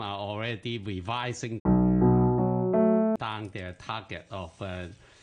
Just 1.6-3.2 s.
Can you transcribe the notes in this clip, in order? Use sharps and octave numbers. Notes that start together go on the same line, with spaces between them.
B1
B2
F#3
A3